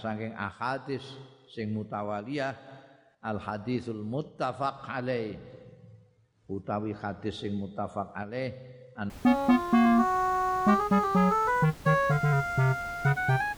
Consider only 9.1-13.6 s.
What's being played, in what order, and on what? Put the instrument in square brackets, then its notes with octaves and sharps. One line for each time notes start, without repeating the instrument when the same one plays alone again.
[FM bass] B3 [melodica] C#4
[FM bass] B3 [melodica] F4
[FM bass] A#3 [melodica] F#4
[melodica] F4
F#4
[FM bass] G#3 [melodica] G4
[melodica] G#4
[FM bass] G3 [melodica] G#4
[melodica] G4
[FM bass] F#3 [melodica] G#4
[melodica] A4
B4
[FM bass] D#3
[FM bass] D#3 [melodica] C#5
[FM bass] D3 [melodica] F5
[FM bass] D3
C#3
C3
[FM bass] C#3 [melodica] F#5
[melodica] F#5
[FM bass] C3 [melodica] G5
[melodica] G#5